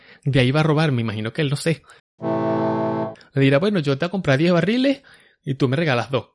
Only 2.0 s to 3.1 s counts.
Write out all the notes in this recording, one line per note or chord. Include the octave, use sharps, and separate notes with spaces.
A2 C3 E3 A3